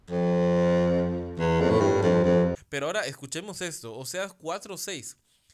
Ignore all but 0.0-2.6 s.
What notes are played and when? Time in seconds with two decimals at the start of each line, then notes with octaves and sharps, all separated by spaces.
0.10 F2
1.38 E2
1.60 F2
1.70 A2
1.81 G2
2.03 F2
2.24 F2